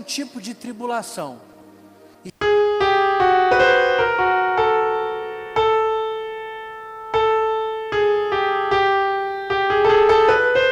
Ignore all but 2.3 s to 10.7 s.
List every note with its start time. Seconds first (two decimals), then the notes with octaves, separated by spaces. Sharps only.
2.41 G#4
2.80 G4
3.20 F#4
3.51 B4
3.59 C5
3.98 A#4
4.18 F#4
4.57 A4
5.56 A4
7.14 A4
7.92 G#4
8.32 G4
8.71 G4
9.50 G4
9.70 G#4
9.85 A4
9.89 G#4
10.09 A4
10.28 B4
10.55 C5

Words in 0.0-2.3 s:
tipo de tribulação. E